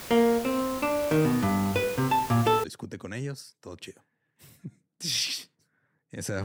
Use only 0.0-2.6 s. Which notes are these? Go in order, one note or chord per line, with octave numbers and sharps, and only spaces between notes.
A#3
C4
D4
D#3
B2
G2
B4
C3
A5
A#2
A4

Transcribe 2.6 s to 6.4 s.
discute con ellos, todo chido. Esa